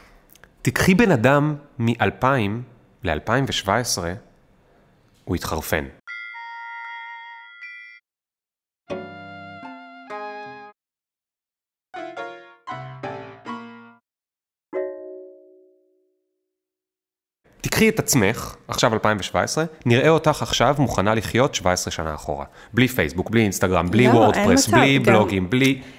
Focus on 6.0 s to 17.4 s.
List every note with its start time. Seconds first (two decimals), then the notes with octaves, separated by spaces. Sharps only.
6.07 F6 B6 C7
6.35 A#5
6.85 F6
7.62 B6 D7
8.90 G2 E3 F#3 A3 C#4 D4 F5
9.63 C4 A5
10.10 G#3 G#5
11.94 E4 F4 F#5
12.17 F4 A#4 C#5 F5
12.67 C2 E5 F#5 B5 C6
13.03 A1 C3 A4 D5 G5 G#5
13.45 A#2 A#3 B5 C#6
14.73 D#4 F#4 C#5 D#5 E5